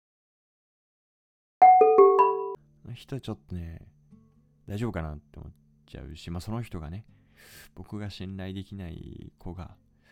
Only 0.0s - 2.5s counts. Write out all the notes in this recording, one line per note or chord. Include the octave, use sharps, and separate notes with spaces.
F#5
A4
G4
B5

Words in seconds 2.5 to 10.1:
人はちょっとね、大丈夫かなって思っちゃうし、まあその人がね、僕が信頼できない子が